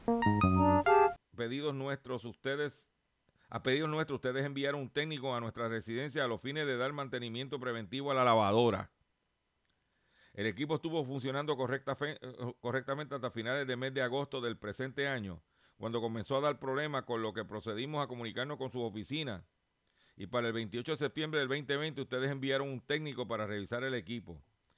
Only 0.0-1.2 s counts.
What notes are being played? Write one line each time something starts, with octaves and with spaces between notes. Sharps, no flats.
A#3
G#2 A#5
F#2 D#6
D4 D5 A#5
G4 G#4 F5 A5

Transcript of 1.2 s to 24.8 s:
pedidos nuestros ustedes a pedido nuestro, ustedes enviaron un técnico a nuestra residencia a los fines de dar mantenimiento preventivo a la lavadora. El equipo estuvo funcionando correctamente hasta finales del mes de agosto del presente año, cuando comenzó a dar problemas con lo que procedimos a comunicarnos con su oficina. Y para el 28 de septiembre del 2020 ustedes enviaron un técnico para revisar el equipo.